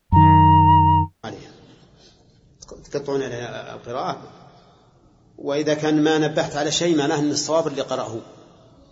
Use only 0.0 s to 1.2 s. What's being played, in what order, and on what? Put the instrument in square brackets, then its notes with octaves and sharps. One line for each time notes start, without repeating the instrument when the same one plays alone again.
[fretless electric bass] F#2 D#3 [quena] A#5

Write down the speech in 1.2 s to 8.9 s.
عليها. تقطعون القراءة. وإذا كان ما نبهت على شيء معناه أن الصواب اللي قرأه.